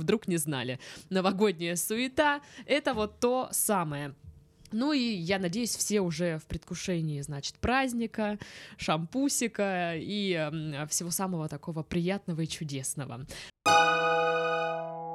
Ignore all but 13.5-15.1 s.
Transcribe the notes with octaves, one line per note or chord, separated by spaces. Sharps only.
E3 F5 D#6 F#6